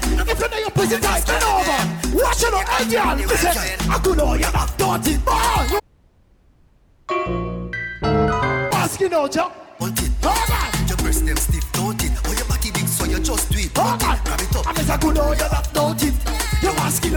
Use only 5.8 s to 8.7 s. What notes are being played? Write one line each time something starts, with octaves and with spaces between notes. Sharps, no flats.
F4 F#4 D#5 C#6
A#1
G6 B6
G1 D2 G#2 A4 F5 E6
B5 D#6 F#6
C3 C#5 G6 C7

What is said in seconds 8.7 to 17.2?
asking out, Joe? Hold it. Hold on. Your breast them stiff, don't it? Oh, your body big, so you just do it. Hold on. Grab it up. I miss a good know you're not dirty. You're asking